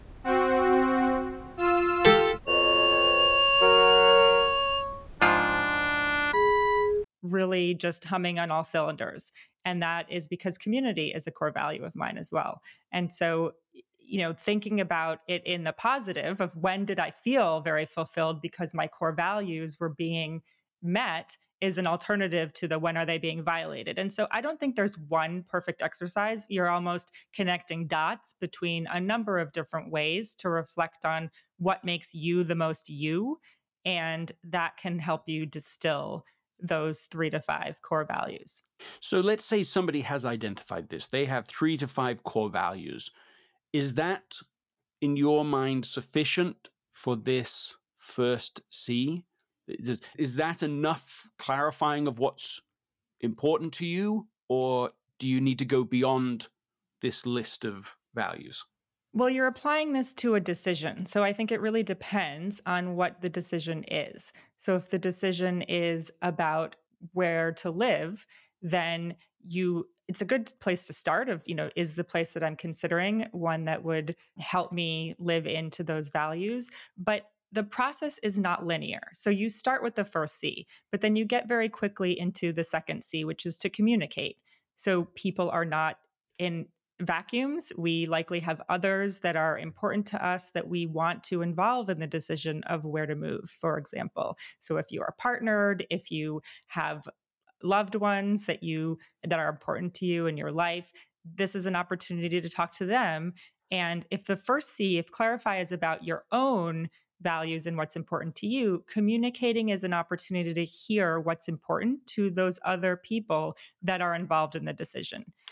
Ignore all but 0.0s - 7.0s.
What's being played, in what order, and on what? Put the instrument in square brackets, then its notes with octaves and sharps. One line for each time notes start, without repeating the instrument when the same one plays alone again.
[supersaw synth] C4 F#4
F4 E6
[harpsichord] G4 A4
[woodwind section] F2 B2 [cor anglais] C#5 [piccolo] F7
[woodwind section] F#3 [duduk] A#4
[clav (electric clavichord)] G#2 F3 F4 [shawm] D4
[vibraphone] G#4 [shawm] B5